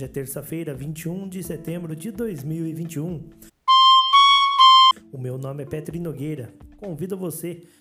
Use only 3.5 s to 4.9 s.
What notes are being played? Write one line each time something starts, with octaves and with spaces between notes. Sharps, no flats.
C6
C#6
C6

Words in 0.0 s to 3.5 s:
é terça-feira, 21 de setembro de 2021.